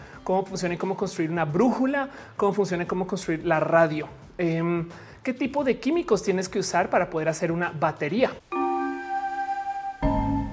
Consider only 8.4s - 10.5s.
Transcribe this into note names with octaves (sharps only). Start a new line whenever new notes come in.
C#4 F4 G5
G#1 D3 A#3 C#4 D#5 A5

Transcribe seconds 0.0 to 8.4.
¿Cómo funciona y cómo construir una brújula? ¿Cómo funciona y cómo construir la radio? Em, ¿Qué tipo de químicos tienes que usar para poder hacer una batería?